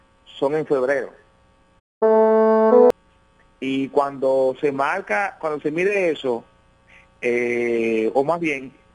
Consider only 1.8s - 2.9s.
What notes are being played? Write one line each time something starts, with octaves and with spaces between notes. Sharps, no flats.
A3
B3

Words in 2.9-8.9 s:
Y cuando se marca, cuando se mide eso, o más bien,